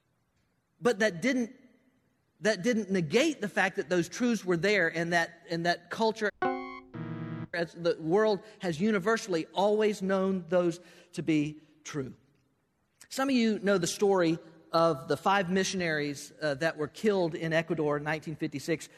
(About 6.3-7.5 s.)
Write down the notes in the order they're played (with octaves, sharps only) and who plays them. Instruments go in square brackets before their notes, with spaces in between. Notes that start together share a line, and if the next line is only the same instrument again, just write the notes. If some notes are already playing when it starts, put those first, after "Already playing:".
[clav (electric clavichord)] C4 F#4 [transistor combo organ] C6 C#6
[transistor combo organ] A#2 D#3 E3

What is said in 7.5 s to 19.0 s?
as the world has universally always known those to be true. Some of you know the story of the five missionaries uh, that were killed in Ecuador in 1956.